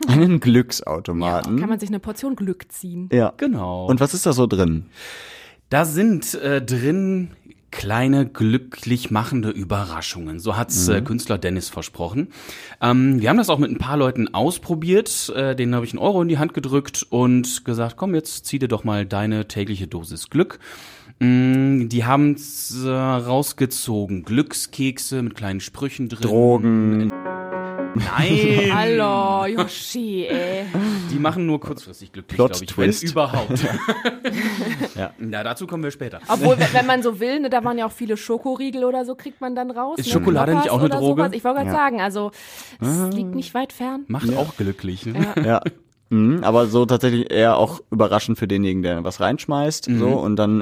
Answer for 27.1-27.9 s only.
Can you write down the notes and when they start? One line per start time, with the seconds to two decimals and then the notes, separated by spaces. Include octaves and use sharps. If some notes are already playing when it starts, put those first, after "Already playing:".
Already playing: F#3 C#4
27.25 F#3
27.52 F#3
27.78 C#4